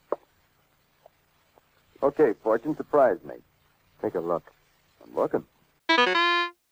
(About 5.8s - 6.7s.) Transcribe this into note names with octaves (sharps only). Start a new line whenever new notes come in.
E4
B3
F#3
F4